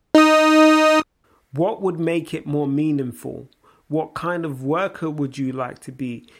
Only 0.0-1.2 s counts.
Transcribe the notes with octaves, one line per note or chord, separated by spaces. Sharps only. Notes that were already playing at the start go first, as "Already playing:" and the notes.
D#4 D#6